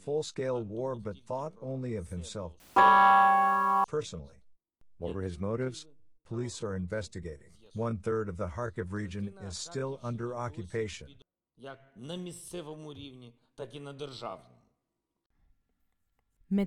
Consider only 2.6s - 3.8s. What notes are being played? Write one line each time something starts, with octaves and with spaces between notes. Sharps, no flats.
G3 C#5